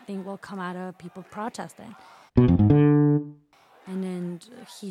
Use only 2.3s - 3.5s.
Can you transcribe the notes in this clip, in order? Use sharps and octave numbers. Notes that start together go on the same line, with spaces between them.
B2
F2
G#2
D3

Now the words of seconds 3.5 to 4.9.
And then he